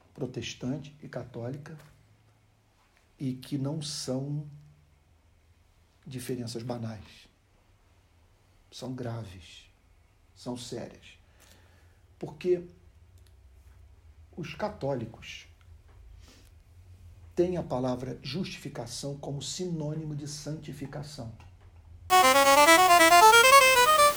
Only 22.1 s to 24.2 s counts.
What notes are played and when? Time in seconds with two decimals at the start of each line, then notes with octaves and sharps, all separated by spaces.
22.12 F#4
22.23 C4
22.34 C#4
22.45 C#4
22.56 D4
22.67 E4
22.78 F#4
22.89 F4
22.99 E4
23.11 F4
23.21 A4
23.32 A#4
23.43 C5
23.52 C#5
23.61 C5
23.76 B4
23.87 D#5
23.98 D5